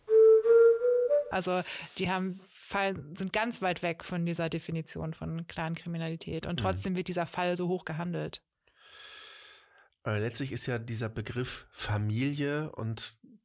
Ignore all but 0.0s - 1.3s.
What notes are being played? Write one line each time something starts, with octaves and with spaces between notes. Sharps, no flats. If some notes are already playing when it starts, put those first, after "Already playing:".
A4
A#4
B4
D5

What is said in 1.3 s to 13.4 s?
Also die haben fallen, sind ganz weit weg von dieser Definition von Clankriminalität und mhm. trotzdem mhm. wird dieser Fall so hoch gehandelt. Äh, letztlich ist ja dieser Begriff Familie und